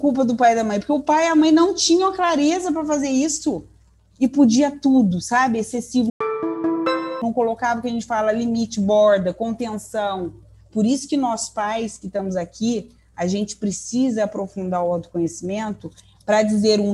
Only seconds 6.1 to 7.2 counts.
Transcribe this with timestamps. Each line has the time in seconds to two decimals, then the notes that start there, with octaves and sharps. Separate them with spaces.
6.20 A4 D6
6.43 E4
6.64 E4
6.86 C5 E6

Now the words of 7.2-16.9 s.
não colocava o que a gente fala limite, borda, contenção. Por isso que nós pais que estamos aqui, a gente precisa aprofundar o autoconhecimento para dizer um